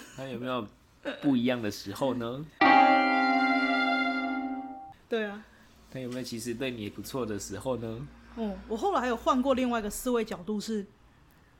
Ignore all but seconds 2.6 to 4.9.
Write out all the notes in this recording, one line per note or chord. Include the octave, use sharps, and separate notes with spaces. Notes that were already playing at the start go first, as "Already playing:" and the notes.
C4 C#4 D#4 G4 F5 G5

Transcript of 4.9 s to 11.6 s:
对啊，他有没有其实对你不错的时候呢？嗯，我后来还有换过另外一个思维角度是，